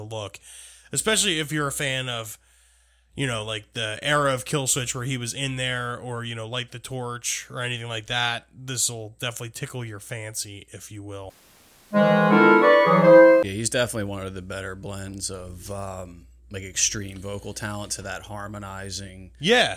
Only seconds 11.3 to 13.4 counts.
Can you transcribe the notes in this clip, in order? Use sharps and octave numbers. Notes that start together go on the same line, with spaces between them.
G#2 D#3 E3 G#3
B3 D4 E4 F4 A4 A#4
B4 D5 C#6
E3 F#3 G#4
E4 C5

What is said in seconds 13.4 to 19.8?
Yeah, he's definitely one of the better blends of um, like extreme vocal talent to that harmonizing, Yeah.